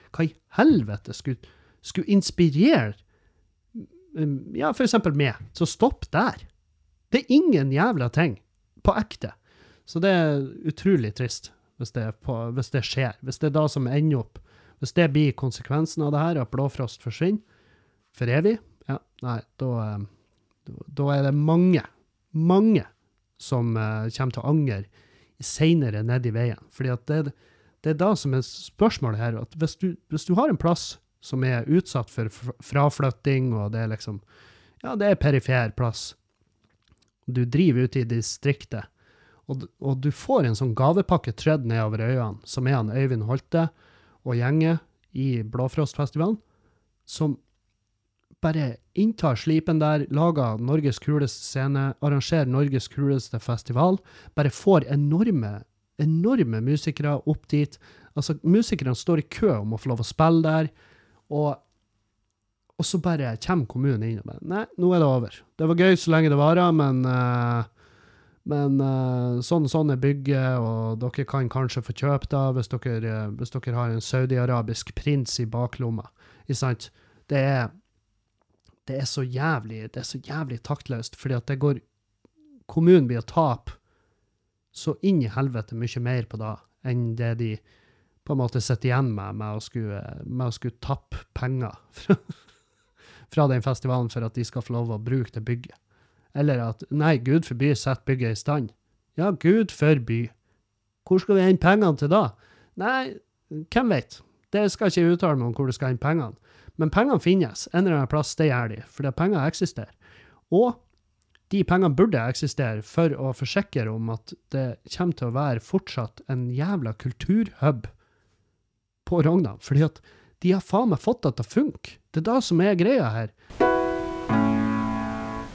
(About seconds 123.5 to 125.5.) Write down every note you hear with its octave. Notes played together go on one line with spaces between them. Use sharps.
E4 F#4 B4
A2 C#4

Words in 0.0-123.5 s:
hva i helvete skulle, skulle inspirere mm, ja, for eksempel meg, så stopp der. Det er ingen jævla ting. På ekte. Så det er utrolig trist hvis det, på, hvis det skjer. Hvis det er da som ender opp Hvis det blir konsekvensen av det her, at blåfrost forsvinner for evig, ja, nei, da, eh, da er det mange, mange som uh, kommer til å angre seinere nedi veien. Fordi at det, det er da som er spørsmålet her, at hvis du, hvis du har en plass som er utsatt for fraflytting, og det er liksom Ja, det er perifer plass. Du driver ute i distriktet, og, og, du får en sånn gavepakke tredd nedover øynene, som er han Øyvind Holte og gjengen i Blåfrostfestivalen, som bare inntar slipen der, lager Norges kuleste scene, arrangerer Norges kuleste festival, bare får enorme, enorme musikere opp dit. Altså, musikerne står i kø om å få lov å spille der, og, og så bare kommer kommunen inn og bare Nei, nå er det over. Det var gøy så lenge det varer, men uh, men uh, sånn, sånn er bygget, og dere kan kanskje få kjøpt det hvis dere, uh, hvis dere har en saudiarabisk prins i baklomma. Ikke sant? Det er, det er så jævlig det er så jævlig taktløst, fordi at det går Kommunen blir å tape så inn i helvete mye mer på det enn det de på en måte sitter igjen med, med å skulle, skulle tappe penger fra, fra den festivalen for at de skal få lov å bruke det bygget. Eller at nei, Gud forby, sett bygget i stand. Ja, Gud forby. Hvor skal vi hente pengene til da? Nei, hvem vet? Det skal ikke jeg uttale meg om hvor du skal hente pengene. Men pengene finnes. En eller annen plass, det gjør de. Fordi penger eksisterer. Og de pengene burde eksistere for å forsikre om at det kommer til å være fortsatt en jævla kulturhub på Rognan. Fordi at de har faen meg fått det til å funke. Det er det som er greia her.